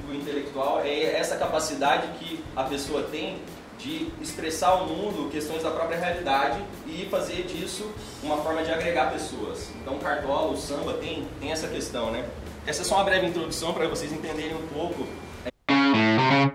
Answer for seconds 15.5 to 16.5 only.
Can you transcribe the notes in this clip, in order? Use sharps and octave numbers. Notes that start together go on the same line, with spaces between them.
C#3
A2
C3
C#3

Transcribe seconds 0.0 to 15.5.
o intelectual é essa capacidade que a pessoa tem de expressar ao mundo questões da própria realidade e fazer disso uma forma de agregar pessoas. Então o Cartola, o samba tem, tem essa questão, né? Essa é só uma breve introdução para vocês entenderem um pouco a